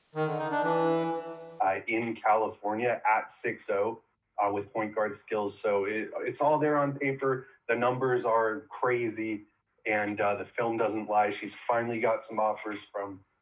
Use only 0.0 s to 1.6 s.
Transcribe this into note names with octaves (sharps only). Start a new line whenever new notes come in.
D#3
D3
D#4
D4
E3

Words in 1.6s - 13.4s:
in California at 6'0 uh, with point guard skills. So it, it's all there on paper. The numbers are crazy, and uh, the film doesn't lie. She's finally got some offers from,